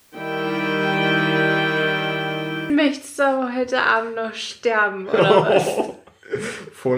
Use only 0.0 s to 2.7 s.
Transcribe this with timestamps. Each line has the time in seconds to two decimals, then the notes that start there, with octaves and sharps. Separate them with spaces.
0.15 D#3 G3 E4 G5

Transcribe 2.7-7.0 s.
möchtest du aber heute Abend noch sterben, oder was? Vor